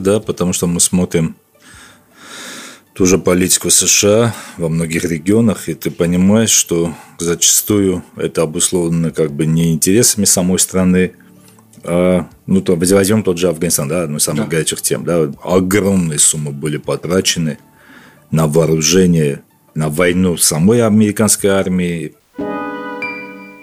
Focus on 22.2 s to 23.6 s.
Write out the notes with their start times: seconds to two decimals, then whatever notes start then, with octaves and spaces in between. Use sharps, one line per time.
22.39 G3 A#3 C#4 D4 G#4 B4 D#5
23.02 D7